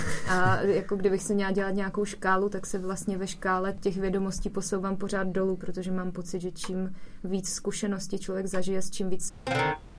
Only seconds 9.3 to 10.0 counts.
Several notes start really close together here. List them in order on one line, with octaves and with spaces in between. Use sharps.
C4 F3 D3 D#3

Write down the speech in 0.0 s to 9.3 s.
A jako kdybych se měla dělat nějakou škálu, tak se vlastně ve škále těch vědomostí posouvám pořád dolů, protože mám pocit, že čím víc zkušeností člověk zažije, s čím víc